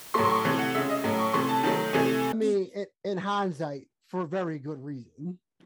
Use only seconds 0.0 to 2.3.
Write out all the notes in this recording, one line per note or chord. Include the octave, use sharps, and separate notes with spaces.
A2 F#3 A3 C6
C6
C#6
C3 E3 A3
F#5
C#3 G#3 E5
D#5
A2 F#3 A3
C#6
C3 E3 A3 C6
A5
D#3 F#3 A3 A5
C3 E3 A3 G#5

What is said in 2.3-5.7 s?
mean, in, in hindsight, for a very good reason.